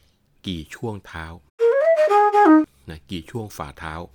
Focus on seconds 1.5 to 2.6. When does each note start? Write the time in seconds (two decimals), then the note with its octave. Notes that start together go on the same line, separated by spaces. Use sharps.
1.60 A#4
1.72 C#5
1.81 D#5
1.84 E5
1.96 D#5
2.08 G#4
2.32 G#4
2.45 D#4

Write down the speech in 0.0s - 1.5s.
กี่ช่วงเท้า